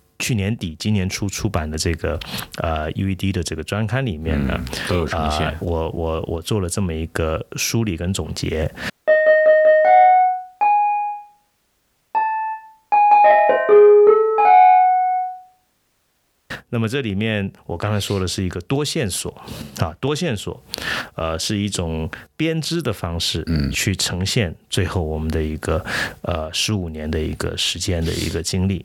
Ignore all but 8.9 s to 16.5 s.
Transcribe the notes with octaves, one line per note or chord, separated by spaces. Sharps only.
D#5
D#5
D#5
D#5
F#5
G#5
A5
G#5
G#5
D#5
E5
C5
G#4
A4
G#5
F#5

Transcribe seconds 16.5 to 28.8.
那么这里面我刚才说的是一个多线索啊，多线索，呃，是一种编织的方式，嗯，去呈现最后我们的一个呃十五年的一个时间的一个经历。